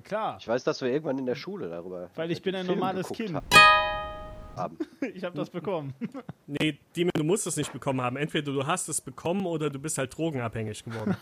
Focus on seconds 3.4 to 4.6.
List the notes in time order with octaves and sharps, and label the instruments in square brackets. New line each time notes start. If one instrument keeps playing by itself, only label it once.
[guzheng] D#5 G#5 B5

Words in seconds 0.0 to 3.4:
Klar, Ich weiß, dass wir irgendwann in der Schule darüber weil ich bin ein Film normales geguckt Kind.